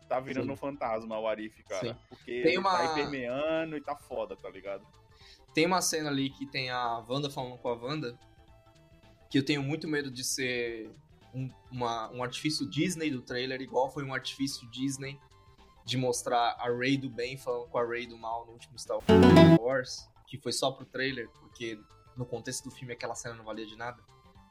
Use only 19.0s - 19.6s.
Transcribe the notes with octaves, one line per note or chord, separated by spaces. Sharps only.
F#2 A3
B3
E3
E4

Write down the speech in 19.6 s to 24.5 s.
Wars, que foi só pro trailer, porque no contexto do filme aquela cena não valia de nada.